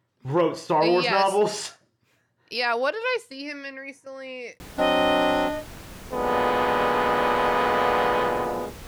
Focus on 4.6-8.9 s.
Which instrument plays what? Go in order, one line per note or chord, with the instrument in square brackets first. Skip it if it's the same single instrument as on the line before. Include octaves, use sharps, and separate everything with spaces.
[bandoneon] F#3 C4 [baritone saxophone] D4 [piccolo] D#5
[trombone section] B1 F2 A#2 D3 G#3 B3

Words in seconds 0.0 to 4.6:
wrote Star Wars Yes. novels. Yeah, what did I see him in recently?